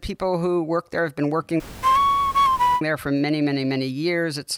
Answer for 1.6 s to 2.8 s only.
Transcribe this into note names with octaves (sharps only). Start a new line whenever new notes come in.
C6
C#6
C#6
C6
B5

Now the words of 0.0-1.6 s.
people who work there have been working